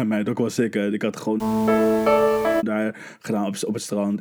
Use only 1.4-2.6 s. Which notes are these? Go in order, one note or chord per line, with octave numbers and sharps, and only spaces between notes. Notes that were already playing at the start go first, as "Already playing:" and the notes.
Already playing: A2 A3
E4 A4
A4 D5
E4